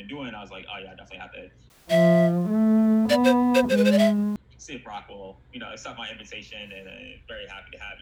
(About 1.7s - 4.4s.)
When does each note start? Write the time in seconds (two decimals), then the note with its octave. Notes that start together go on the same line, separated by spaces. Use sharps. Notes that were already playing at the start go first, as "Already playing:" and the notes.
1.90 F3 E5
2.50 A3
3.10 B3 D5
3.24 C5
3.55 C5
3.69 G#3 C5
3.77 B4
3.85 C5
3.92 D5
3.98 E5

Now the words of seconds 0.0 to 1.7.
been doing. I was like, oh yeah, I definitely have to